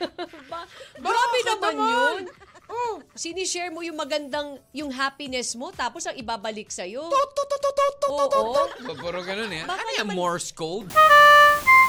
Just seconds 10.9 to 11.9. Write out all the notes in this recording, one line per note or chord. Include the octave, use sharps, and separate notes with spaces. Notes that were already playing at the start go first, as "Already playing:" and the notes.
D#5
D5
C6